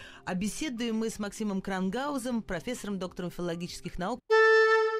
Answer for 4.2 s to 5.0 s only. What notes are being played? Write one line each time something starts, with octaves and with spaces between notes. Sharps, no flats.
A4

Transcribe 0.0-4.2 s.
А беседуем мы с Максимом Крангаузом, профессором, доктором филологических наук,